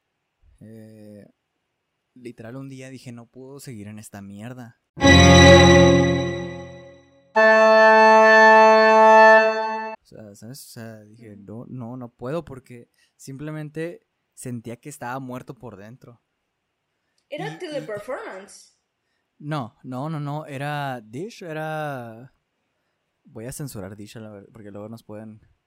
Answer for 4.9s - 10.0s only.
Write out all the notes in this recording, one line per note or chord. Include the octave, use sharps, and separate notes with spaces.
F2 C3 F3 C#4 B6
A3 A5